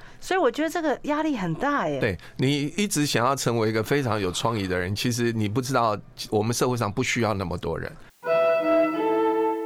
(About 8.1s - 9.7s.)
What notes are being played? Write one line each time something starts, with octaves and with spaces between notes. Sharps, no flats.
B4 E5
D#4 E5
E4 A4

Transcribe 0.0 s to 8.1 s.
所以我觉得这个压力很大耶。对，你一直想要成为一个非常有创意的人，其实你不知道，我们社会上不需要那么多人，